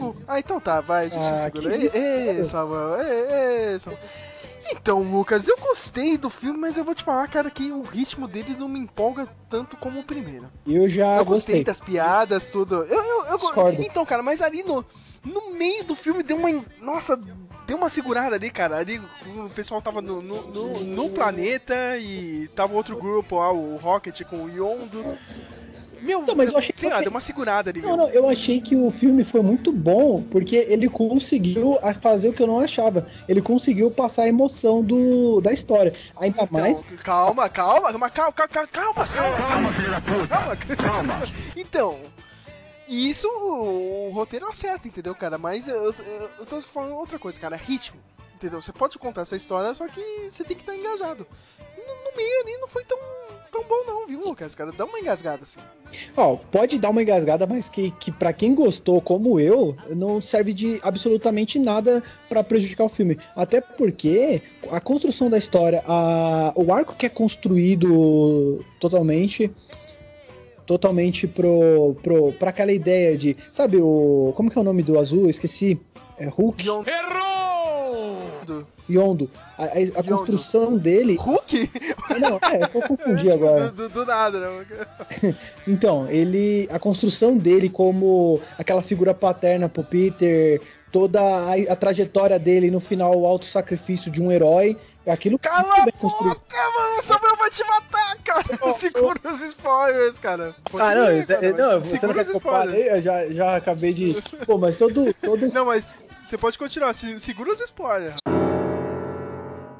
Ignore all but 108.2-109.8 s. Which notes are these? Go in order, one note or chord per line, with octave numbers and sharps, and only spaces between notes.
F#1 F2 C3 E3 F#3